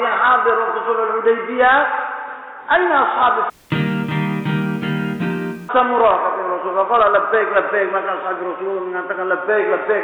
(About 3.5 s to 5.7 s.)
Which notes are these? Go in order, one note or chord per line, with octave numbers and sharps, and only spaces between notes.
D#3 G3 A#3
D#3 G3 A#3
D#3 G3 A#3
D#3 G3 A#3
F3 A#3 D#4 G4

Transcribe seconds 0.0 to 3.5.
yang hadir waktu sulh Hudaybiyah Aina sahabat